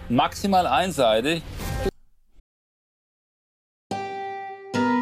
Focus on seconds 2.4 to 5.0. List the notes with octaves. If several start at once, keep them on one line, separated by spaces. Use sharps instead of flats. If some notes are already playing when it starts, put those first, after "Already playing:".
G4
B3 A#4 B4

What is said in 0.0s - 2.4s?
maximal einseitig.